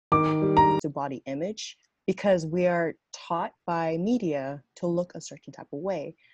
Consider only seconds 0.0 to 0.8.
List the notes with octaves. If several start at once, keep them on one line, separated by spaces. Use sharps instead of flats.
D#3 D6
G3
A#5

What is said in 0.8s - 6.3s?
to body image because we are taught by media to look a certain type of way.